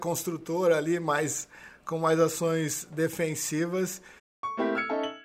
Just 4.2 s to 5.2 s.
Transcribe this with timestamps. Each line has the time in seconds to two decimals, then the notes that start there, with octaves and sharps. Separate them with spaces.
4.43 C#6
4.57 A3 A#3 C4 E4 G4 A#4
4.75 E6 F6 G#6 C#7
4.89 C#4 D#4 A4 E5
5.03 F#7